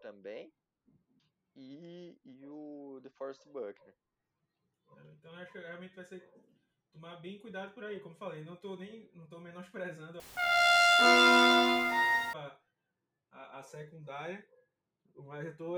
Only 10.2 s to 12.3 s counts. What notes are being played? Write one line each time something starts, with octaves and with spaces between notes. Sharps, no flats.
F5
B3 F4
A#5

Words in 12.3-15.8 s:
a, a, a secundária, mas estou